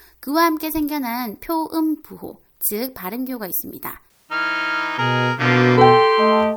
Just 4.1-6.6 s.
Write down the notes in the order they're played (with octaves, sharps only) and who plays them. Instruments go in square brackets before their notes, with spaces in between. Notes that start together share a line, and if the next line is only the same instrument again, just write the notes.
[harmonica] E3 D#4 F6
[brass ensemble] B2 [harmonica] G#4 A#4
[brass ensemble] B2 [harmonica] D3 F3 A#3
[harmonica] G4 C6 [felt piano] A4 G5
[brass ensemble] A3 D#5 A5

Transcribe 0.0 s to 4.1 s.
그와 함께 생겨난 표음 부호, 즉 발음교가 있습니다.